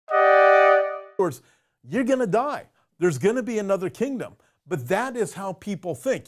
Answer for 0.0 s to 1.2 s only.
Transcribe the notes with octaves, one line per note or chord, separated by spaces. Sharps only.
G4 D5 D#5 F#5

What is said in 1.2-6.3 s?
words, you're going to die. There's going to be another kingdom. But that is how people think.